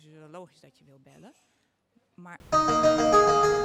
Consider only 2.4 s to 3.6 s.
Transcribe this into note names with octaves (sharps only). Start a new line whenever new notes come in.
D#4
A#3
D#4
A#3
G#4
A#3
G#4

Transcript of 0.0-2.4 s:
is het logisch dat je wil bellen. Maar